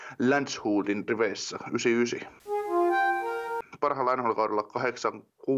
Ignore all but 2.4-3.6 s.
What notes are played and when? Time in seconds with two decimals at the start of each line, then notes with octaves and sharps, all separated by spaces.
2.48 G#4
2.68 F4
2.90 G5
3.22 A#4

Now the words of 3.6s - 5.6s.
Parhaalla NHL-kaudella